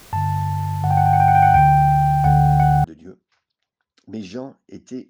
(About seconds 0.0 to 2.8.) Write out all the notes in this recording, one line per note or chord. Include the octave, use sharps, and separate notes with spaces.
G2 D3 A5
G2 D3 F#5
G5
F#5
G5
F#5
G5
F#5
G5
F#5
D2 D3 G5
D2 D3 F#5
F#5